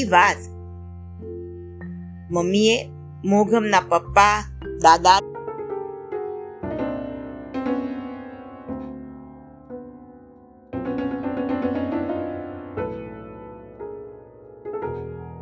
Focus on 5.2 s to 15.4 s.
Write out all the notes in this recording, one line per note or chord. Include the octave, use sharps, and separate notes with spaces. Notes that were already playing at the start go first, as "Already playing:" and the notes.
Already playing: D2 C#3 E3 G#4 A#4
A#4
A4
G#4
G4 A4
F#4 G#4
C2 A#2 D4
D#4
C4 D4
C4
B3 C#4
D2 D3 C4
B3
B1 A#2 C4
B3 C#4
B3 C#4
B3 C#4
C4 D4
B3 C#4
C4 D4
B3 C#4
C#4 D#4
D4 E4
D#4 F4
B1 A2 E3 A4 B4
G#4 A#4
G#4
A4
E1 E2 B2 G#4 A#4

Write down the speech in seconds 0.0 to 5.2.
વાત? મમ્મીએ મોઘમના પપ્પા, દાદા,